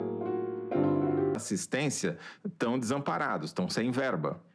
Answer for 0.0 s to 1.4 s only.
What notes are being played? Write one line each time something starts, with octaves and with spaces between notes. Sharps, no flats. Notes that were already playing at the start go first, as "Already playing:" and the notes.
Already playing: A2 F#3 A#3 G#4
F4
F#4
G2 D3 G3 C4 F4
F4
E4
F#4
F4
G4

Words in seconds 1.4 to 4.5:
assistência, estão desamparados, estão sem verba.